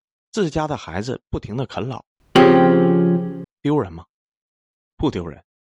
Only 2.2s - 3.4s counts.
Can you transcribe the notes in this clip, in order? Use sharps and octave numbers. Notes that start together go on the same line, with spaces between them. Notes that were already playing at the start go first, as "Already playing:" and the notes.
C#3 F3 C4 C#4 G4